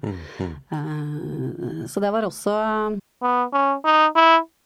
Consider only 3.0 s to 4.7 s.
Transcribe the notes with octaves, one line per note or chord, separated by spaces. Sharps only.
B3
C#4
D#4
E4